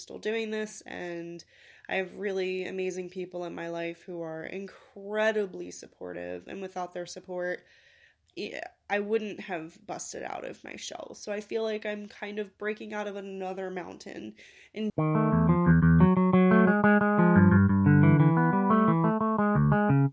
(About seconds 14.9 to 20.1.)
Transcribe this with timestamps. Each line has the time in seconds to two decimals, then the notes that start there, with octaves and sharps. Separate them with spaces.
14.98 D#3
15.15 A3
15.32 E2
15.49 F3
15.66 E2
15.82 E2
16.00 F#3
16.17 F#3
16.33 F#3
16.51 A3
16.67 G#3
16.84 G#3
17.01 G#3
17.19 F3
17.36 G2
17.51 G2
17.69 G2
17.86 D3
18.03 E3
18.20 E3
18.37 B3
18.53 G3
18.70 A3
18.88 E3
19.04 A3
19.21 A3
19.38 G#3
19.55 D2
19.72 G#3
19.89 C#3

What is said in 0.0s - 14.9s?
still doing this and I have really amazing people in my life who are incredibly supportive and without their support I wouldn't have busted out of my shell. So I feel like I'm kind of breaking out of another mountain in